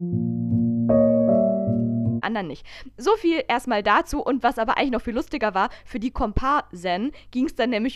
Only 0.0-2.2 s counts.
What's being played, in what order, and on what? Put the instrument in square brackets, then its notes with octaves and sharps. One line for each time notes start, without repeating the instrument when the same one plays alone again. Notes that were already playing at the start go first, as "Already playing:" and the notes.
Already playing: [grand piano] F3
A#2
A#2
A#3 C#5 D#5
G3 D5 E5
A#2
A#2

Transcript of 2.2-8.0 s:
anderen nicht. So viel erstmal dazu. Und was aber eigentlich noch viel lustiger war, für die Komparsen ging es dann nämlich